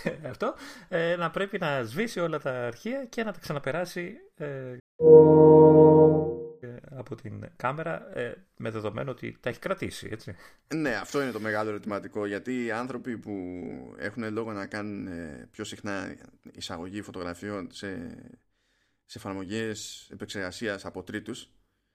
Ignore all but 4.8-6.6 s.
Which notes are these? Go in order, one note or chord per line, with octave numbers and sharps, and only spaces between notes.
F2 D#3 A#4